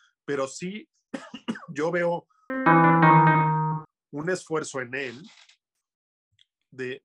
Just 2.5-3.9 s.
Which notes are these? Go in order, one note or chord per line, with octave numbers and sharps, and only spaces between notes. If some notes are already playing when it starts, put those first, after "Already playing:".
Already playing: C4
E3 D#4
D4
D#3 D#4
D#4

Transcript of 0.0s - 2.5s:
pero sí yo veo